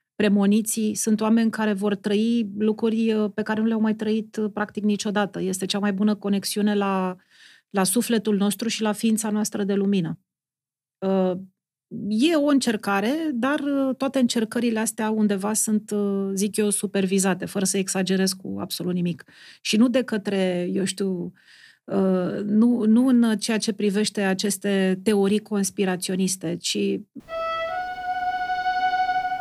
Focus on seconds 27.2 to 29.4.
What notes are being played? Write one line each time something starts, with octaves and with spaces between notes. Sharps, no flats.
E5
F#5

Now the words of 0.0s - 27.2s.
premoniții, sunt oameni care vor trăi lucruri uh, pe care nu le-au mai trăit uh, practic niciodată. Este cea mai bună conexiune la, la sufletul nostru și la ființa noastră de lumină. Uh, e o încercare, dar toate încercările astea undeva sunt, zic eu, supervizate, fără să exagerez cu absolut nimic. Și nu de către, eu știu, nu, nu în ceea ce privește aceste teorii conspiraționiste, ci